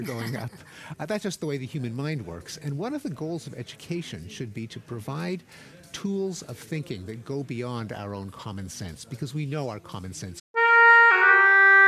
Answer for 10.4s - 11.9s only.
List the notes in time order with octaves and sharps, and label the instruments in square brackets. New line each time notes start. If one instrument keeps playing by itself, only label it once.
[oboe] A#4
F#4
G4